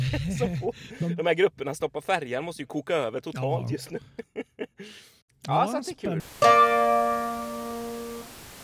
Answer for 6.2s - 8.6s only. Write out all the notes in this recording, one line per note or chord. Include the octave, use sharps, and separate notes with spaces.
A#3 D5